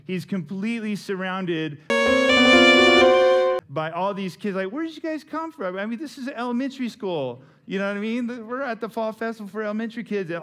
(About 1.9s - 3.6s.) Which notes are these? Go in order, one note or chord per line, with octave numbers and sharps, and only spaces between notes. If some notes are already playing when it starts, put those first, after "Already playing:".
Already playing: A#3 C#5
C4
C4 D5
B3
C4
F4
F#4
F4
F#4
C5